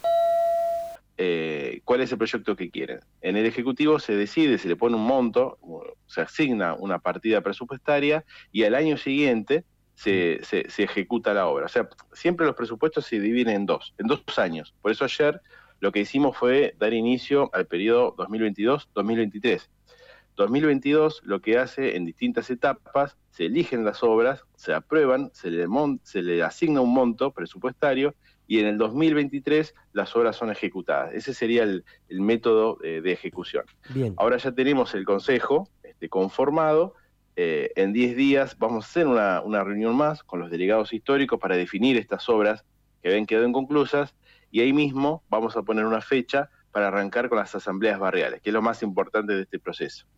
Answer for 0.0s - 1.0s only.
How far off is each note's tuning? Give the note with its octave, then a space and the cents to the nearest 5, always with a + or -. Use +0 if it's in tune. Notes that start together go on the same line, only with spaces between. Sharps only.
E5 +45